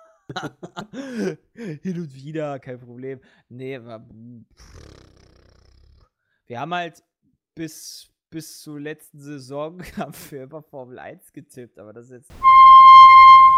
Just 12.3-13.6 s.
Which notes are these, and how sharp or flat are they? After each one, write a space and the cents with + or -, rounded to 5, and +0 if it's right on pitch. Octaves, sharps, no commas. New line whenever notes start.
C6 +15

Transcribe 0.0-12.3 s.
Hin und wieder, kein Problem. Nee. Wir haben halt bis, bis zur letzten Saison haben wir immer Formel 1 getippt, aber das ist jetzt